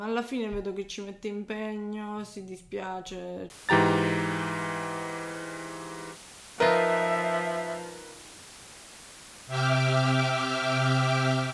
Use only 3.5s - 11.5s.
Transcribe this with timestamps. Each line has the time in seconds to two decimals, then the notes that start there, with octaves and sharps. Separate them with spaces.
3.69 G#2 E3 G4 A#5 A6
6.60 F3 D#4 F4 A#4 B4 E5
9.47 C3 E5 G5 D6 F6